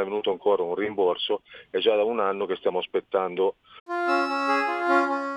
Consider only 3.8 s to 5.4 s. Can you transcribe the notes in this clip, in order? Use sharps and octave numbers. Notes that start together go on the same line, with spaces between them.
F4
C#4 E6
C#4
G#4
F4
C#4
C#4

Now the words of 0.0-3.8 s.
venuto ancora un rimborso, è già da un anno che stiamo aspettando